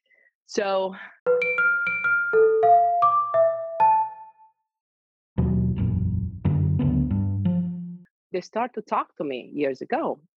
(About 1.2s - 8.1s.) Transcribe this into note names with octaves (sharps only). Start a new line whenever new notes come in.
B4
D7
F6
D7
F6
A4
F5
D6
E5
A5
D#2 B2 F#3
E1 A#1 F#2
F#2 D3
D2 C#3 F#3 B3
G2
F3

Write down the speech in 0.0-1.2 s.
So